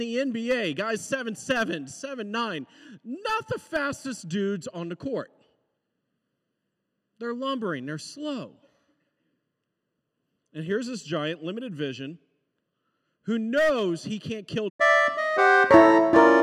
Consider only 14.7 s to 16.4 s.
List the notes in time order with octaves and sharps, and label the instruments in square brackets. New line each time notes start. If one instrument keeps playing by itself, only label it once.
[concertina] D5 E5
D#5
G4 C5 F#5
[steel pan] E4 C#5 [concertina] A4 A#5
[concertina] C#4 F4 D5 [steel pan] E4 A#4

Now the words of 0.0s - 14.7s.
the NBA, guys seven seven, seven nine, not the fastest dudes on the court. They're lumbering, they're slow. And here's this giant, limited vision, who knows he can't kill